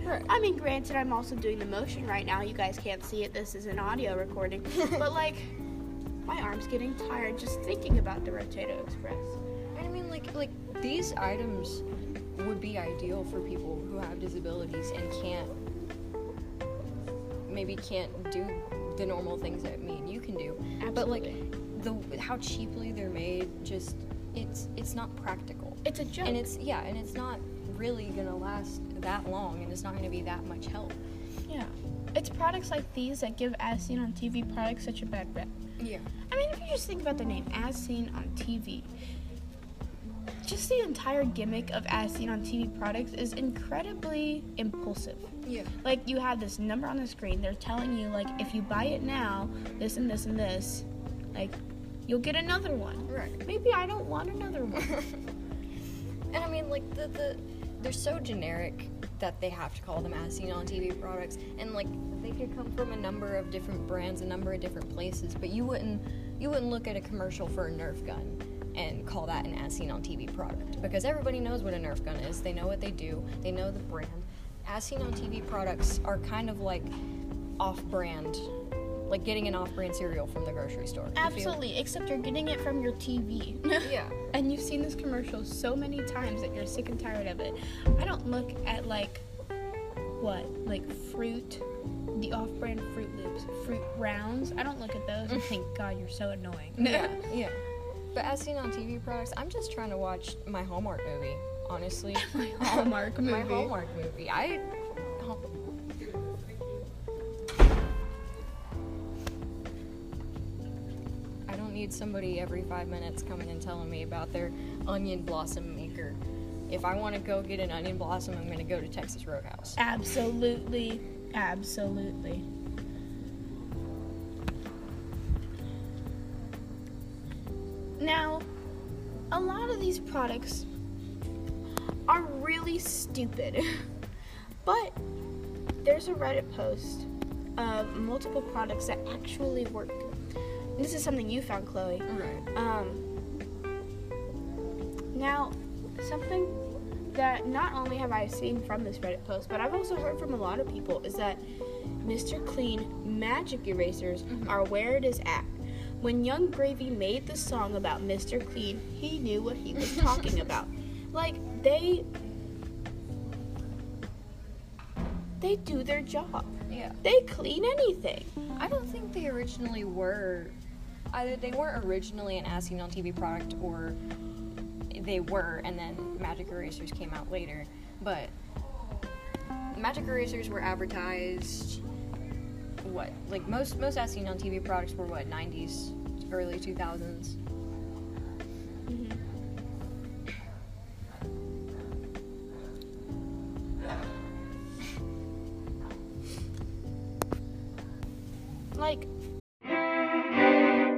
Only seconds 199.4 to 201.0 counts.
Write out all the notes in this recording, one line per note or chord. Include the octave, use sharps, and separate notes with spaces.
C4 E4
B3 D4 D#4 G4 B4 C5